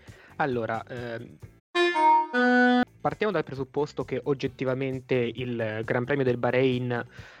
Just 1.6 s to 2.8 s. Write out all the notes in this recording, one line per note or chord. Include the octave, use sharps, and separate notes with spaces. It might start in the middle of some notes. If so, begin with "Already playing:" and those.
F4
D#4
B3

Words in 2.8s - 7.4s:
partiamo dal presupposto che oggettivamente il Gran Premio del Bahrain